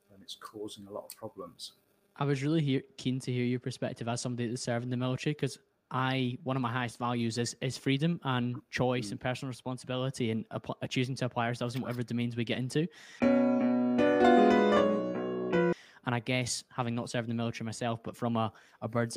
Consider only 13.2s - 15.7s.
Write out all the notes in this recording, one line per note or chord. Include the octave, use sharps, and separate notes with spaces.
B2 C#4
B2
B3 D4
F#4
F4
G#3
B4
D5
B1 C#5
B1
F3 B4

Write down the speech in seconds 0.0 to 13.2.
and it's causing a lot of problems. I was really hear, keen to hear your perspective as somebody that's served in the military because I one of my highest values is is freedom and choice mm. and personal responsibility and choosing to apply ourselves in whatever domains we get into.